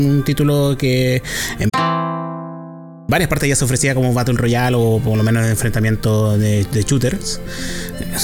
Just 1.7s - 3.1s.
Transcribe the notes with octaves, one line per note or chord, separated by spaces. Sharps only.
E3 C4